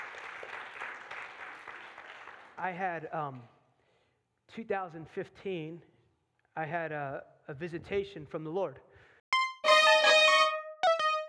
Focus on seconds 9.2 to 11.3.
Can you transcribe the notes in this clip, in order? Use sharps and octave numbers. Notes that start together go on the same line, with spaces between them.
C6
D#5 C6
A5
D#5 G#5
C#6
F#5
E5
D#5